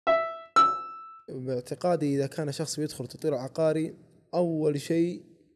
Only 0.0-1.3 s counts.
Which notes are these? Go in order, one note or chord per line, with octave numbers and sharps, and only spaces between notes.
E5
E6